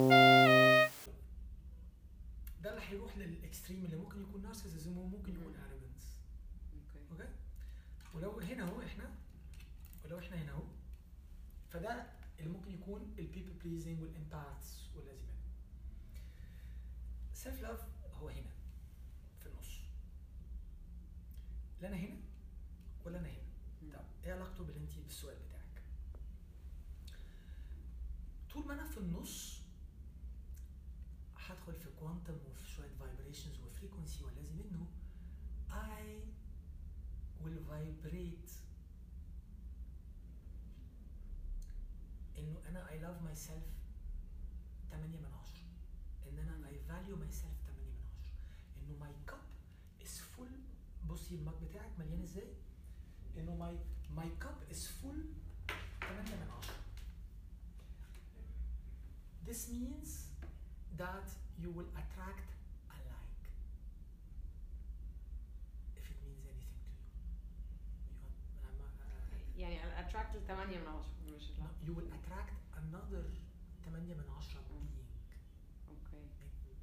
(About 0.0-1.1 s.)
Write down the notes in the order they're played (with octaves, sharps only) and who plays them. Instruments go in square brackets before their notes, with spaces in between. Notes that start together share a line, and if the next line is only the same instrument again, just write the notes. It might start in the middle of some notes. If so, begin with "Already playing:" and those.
Already playing: [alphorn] C3
[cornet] F5
D#5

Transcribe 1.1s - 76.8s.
love ده اللي هيروح لل extreme اللي ممكن يكون narcissism وممكن يكون مم. arrogance okay. Okay? ولو هنا أهو إحنا ولو إحنا هنا أهو فده اللي ممكن يكون ال people pleasing وال empaths منه self love هو هنا في النص. لا أنا هنا ولا أنا هنا. طب إيه علاقته باللي انت بالسؤال بتاعك؟ طول ما أنا في النص هدخل في quantum وفي شوية vibrations و frequency والذي منه I will vibrate. إنه أنا I love myself 8 من 10 إن أنا I value myself 8 من 10 إنه my cup is full. بصي المج بتاعك مليان إزاي؟ إنه my my cup is full 8 من 10 This means that you will attract alike if it means anything to you. You, are- يعني attract ل 8 من 10 مش لا you will attract another 8 من 10 being. أوكي